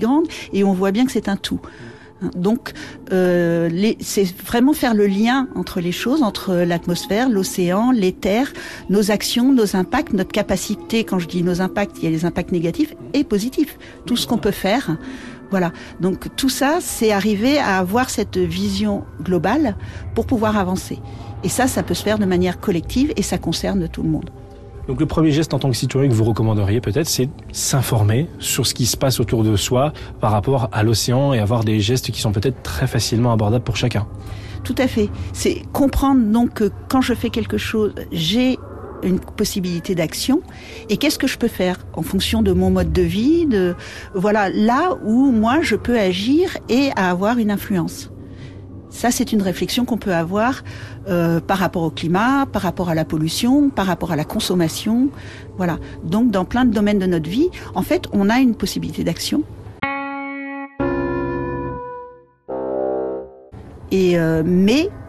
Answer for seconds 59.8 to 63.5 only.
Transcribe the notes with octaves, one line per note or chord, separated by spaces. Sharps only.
C#4
F1 B1 C3 C#4 F4 B4
C2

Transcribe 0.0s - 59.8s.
grande, et on voit bien que c'est un tout. Donc, euh, c'est vraiment faire le lien entre les choses, entre l'atmosphère, l'océan, les terres, nos actions, nos impacts, notre capacité. Quand je dis nos impacts, il y a les impacts négatifs et positifs. Tout ce qu'on peut faire. Voilà. Donc tout ça, c'est arriver à avoir cette vision globale pour pouvoir avancer. Et ça, ça peut se faire de manière collective et ça concerne tout le monde. Donc le premier geste en tant que citoyen que vous recommanderiez peut-être, c'est s'informer sur ce qui se passe autour de soi par rapport à l'océan et avoir des gestes qui sont peut-être très facilement abordables pour chacun. Tout à fait. C'est comprendre donc que quand je fais quelque chose, j'ai une possibilité d'action et qu'est-ce que je peux faire en fonction de mon mode de vie, de voilà là où moi je peux agir et avoir une influence. Ça, c'est une réflexion qu'on peut avoir euh, par rapport au climat, par rapport à la pollution, par rapport à la consommation. Voilà. Donc, dans plein de domaines de notre vie, en fait, on a une possibilité d'action.